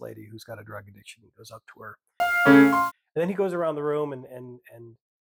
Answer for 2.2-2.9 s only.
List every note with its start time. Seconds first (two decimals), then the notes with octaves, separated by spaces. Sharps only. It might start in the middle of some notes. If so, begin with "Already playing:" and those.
Already playing: F5 F6
2.45 C#3 A3 C#4
2.73 C6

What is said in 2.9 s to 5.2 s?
and then he goes around the room and and and